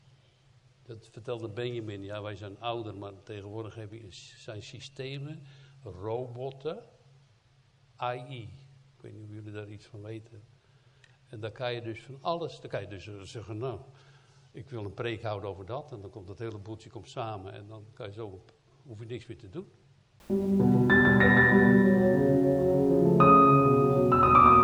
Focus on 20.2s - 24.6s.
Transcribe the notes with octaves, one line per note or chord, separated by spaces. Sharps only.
G3
G3
B2
B2
G3 A6
B2 A6
B3 A#6
G3 A6
G3
B2
F#3
F#3
C#3
C#3
F#3
F#3
C#3
F3
A3
C#3 D#6
C#3
C#3
B2
F#3
F#3
F#3 E6
B2 D#6
D6
A#3 D#6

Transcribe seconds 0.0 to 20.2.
dat vertelde Benjamin. Ja, wij zijn ouder, maar tegenwoordig zijn systemen, robotten, AI. Ik weet niet of jullie daar iets van weten. En dan kan je dus van alles, dan kan je dus zeggen, nou, ik wil een preek houden over dat. En dan komt dat hele boeltje komt samen en dan kan je zo, hoef je niks meer te doen.